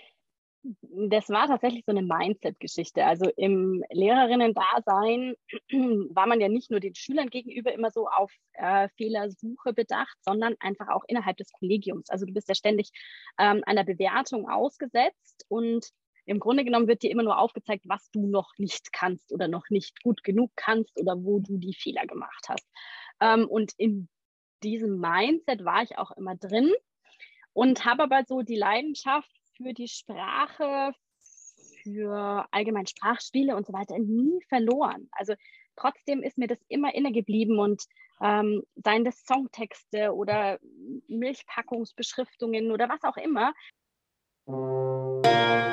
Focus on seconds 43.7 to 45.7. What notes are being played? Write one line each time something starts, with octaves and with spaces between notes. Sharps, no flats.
C3
A#2 A#3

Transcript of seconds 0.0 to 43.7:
Das war tatsächlich so eine Mindset-Geschichte. Also im Lehrerinnen-Dasein war man ja nicht nur den Schülern gegenüber immer so auf äh, Fehlersuche bedacht, sondern einfach auch innerhalb des Kollegiums. Also du bist ja ständig ähm, einer Bewertung ausgesetzt und im Grunde genommen wird dir immer nur aufgezeigt, was du noch nicht kannst oder noch nicht gut genug kannst oder wo du die Fehler gemacht hast. Ähm, und in diesem Mindset war ich auch immer drin und habe aber so die Leidenschaft für die Sprache, für allgemein Sprachspiele und so weiter nie verloren. Also trotzdem ist mir das immer inne geblieben und ähm, seien das Songtexte oder Milchpackungsbeschriftungen oder was auch immer,